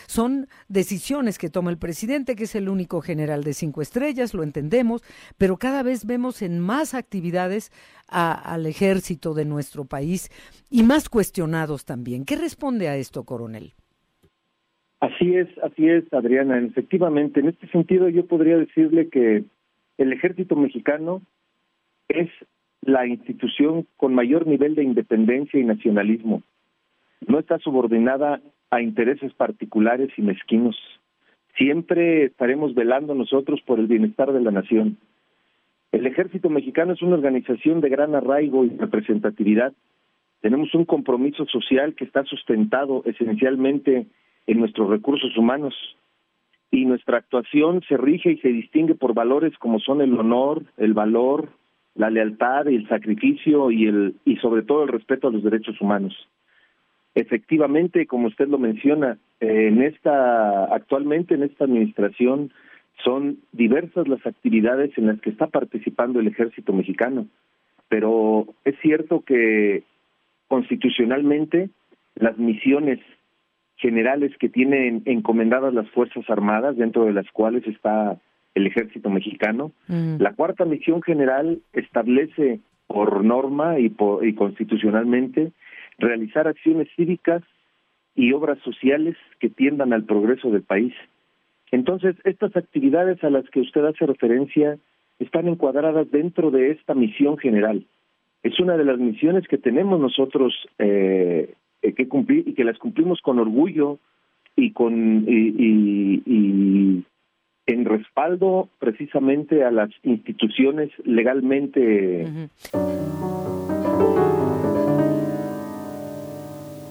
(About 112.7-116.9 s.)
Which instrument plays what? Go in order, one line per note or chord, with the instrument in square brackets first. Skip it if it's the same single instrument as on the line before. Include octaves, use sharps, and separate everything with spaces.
[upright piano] F#2 D4
D#3
F#3
F#2
G3 D#4
D4 E4
F#2
G4 A4
D#3 F#4 G#4
G#1
G#3 D4 E4
D4 E4
D3 D4
D#4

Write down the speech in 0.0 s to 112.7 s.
Son decisiones que toma el presidente, que es el único general de cinco estrellas, lo entendemos, pero cada vez vemos en más actividades al ejército de nuestro país y más cuestionados también. ¿Qué responde a esto, coronel? Así es, así es, Adriana. Efectivamente, en este sentido yo podría decirle que el ejército mexicano es la institución con mayor nivel de independencia y nacionalismo. No está subordinada a intereses particulares y mezquinos. Siempre estaremos velando nosotros por el bienestar de la nación. El ejército mexicano es una organización de gran arraigo y representatividad. Tenemos un compromiso social que está sustentado esencialmente en nuestros recursos humanos y nuestra actuación se rige y se distingue por valores como son el honor, el valor, la lealtad, el sacrificio y el y sobre todo el respeto a los derechos humanos. Efectivamente, como usted lo menciona, en esta actualmente en esta administración son diversas las actividades en las que está participando el ejército mexicano, pero es cierto que constitucionalmente las misiones generales que tienen encomendadas las Fuerzas Armadas, dentro de las cuales está el ejército mexicano. Mm. La cuarta misión general establece por norma y, por, y constitucionalmente realizar acciones cívicas y obras sociales que tiendan al progreso del país. Entonces, estas actividades a las que usted hace referencia están encuadradas dentro de esta misión general. Es una de las misiones que tenemos nosotros eh, que cumplir y que las cumplimos con orgullo y con y, en respaldo precisamente a las instituciones legalmente